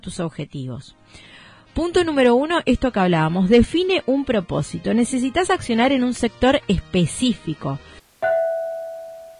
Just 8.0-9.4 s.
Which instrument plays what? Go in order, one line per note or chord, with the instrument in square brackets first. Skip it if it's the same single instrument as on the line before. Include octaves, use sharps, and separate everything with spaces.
[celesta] E5 F#5 F#6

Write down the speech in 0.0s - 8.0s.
tus objetivos. Punto número uno, esto que hablábamos, define un propósito. Necesitas accionar en un sector específico.